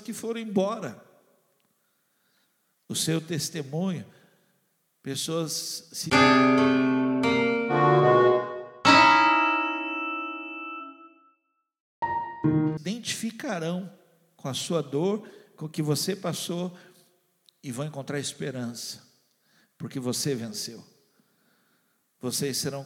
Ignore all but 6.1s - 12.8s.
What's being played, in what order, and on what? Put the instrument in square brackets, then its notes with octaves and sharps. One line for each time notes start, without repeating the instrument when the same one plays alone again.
[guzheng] C3 D4 G#4
A3
A#3
[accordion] D3 F3 F#4
B2 G#3 F#4
[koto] C#4 D#4 E4 [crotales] E6 E7
[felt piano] A#5
D#3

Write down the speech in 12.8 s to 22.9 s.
identificarão com a sua dor, com o que você passou e vão encontrar esperança, porque você venceu. Vocês serão